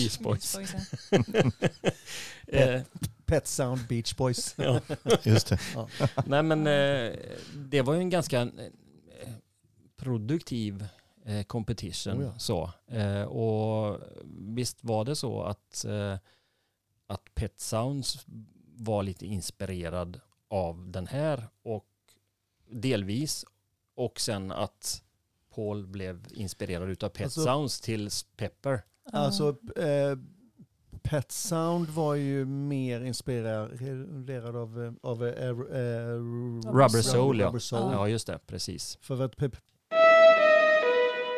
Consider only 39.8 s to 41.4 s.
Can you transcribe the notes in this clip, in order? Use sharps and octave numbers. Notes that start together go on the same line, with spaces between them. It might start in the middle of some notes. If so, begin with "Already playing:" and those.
E5
D#5
B4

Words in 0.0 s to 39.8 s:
Beach Boys. Beach Boys, ja. Eh, Pet Sound Beach Boys. ja. Just det. Nej men eh, det var ju en ganska eh, produktiv eh, competition. Oh ja. så. Eh, och visst var det så att, eh, att Pet Sounds var lite inspirerad av den här och delvis och sen att Paul blev inspirerad utav Pet Alltså- Sounds till Pepper. Alltså, eh, Pet Sound var ju mer inspirerad av, eh, av eh, eh, Rubber Soul, ja. Rubber Soul. Ja just det, precis. För att Pe-